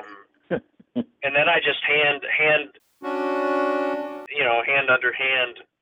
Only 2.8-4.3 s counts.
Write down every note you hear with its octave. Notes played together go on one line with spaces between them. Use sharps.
C#4 D4 F#4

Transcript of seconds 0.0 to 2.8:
Um, and then I just hand hand